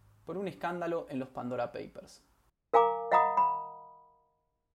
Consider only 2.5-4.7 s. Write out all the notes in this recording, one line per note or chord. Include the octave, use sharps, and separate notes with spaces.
A#4 F5 G#5 A#5 D6
D#5 F5 F#5 A#5 B5 D#6
B5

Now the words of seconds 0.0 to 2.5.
por un escándalo en los Pandora Papers.